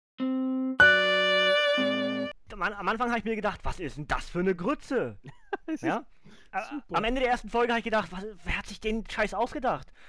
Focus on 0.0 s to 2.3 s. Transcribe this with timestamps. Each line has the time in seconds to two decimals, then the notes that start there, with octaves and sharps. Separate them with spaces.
0.20 C4
0.80 F#3 D5 F#6
1.78 A#2 G#3 C4